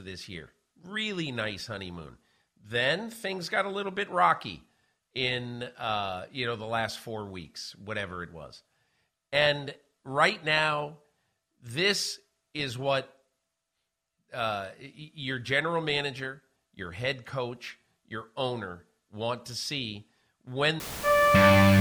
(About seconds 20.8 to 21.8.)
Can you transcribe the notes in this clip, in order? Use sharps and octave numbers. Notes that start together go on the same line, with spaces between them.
D5
G2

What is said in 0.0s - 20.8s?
of this year. Really nice honeymoon. Then things got a little bit rocky in uh, you know the last four weeks, whatever it was. And right now, this is what uh, your general manager, your head coach, your owner want to see when